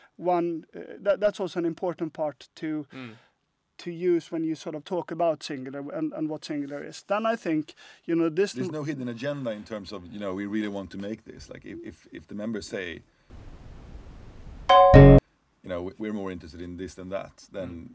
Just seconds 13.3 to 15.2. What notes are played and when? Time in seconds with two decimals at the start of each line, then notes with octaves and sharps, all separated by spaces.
14.69 C#5 F#5 C6
14.94 F#1 C#3 D#5